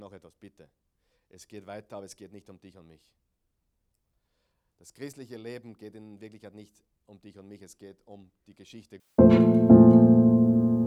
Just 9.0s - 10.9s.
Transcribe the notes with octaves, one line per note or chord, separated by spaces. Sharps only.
A#2 F3 A3 C5
A#2 F3 A3